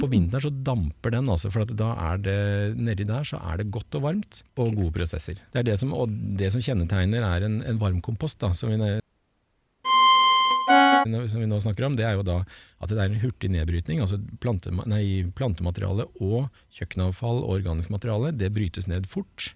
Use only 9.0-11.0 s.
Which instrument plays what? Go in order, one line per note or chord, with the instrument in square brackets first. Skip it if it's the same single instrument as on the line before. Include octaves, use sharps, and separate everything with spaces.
[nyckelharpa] C6
[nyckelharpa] C#4 [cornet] F#5